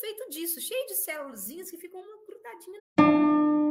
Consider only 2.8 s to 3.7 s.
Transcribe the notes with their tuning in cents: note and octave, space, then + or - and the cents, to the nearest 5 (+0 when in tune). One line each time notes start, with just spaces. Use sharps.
D4 +35